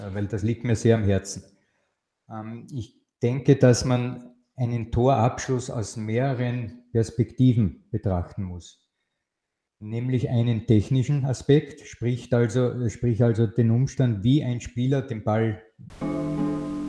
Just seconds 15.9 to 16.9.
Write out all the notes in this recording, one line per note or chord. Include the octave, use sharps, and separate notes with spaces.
D#3 G3 B3 D4 C5
G3 B3 D4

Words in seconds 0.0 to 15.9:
äh, weil das liegt mir sehr am Herzen. Ähm, ich denke, dass man einen Torabschluss aus mehreren Perspektiven betrachten muss. Nämlich einen technischen Aspekt, sprich also, sprich also den Umstand, wie ein Spieler den Ball